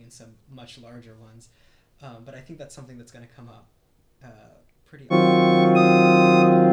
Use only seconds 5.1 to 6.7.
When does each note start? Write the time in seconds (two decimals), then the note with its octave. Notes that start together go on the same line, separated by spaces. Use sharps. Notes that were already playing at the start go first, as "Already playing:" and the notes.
Already playing: D#3 F#3 C4 F4 C#6
5.75 D#6